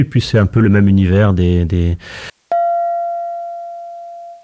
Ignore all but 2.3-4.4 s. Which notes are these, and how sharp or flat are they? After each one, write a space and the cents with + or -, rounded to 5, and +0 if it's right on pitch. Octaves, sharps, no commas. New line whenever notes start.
F5 -30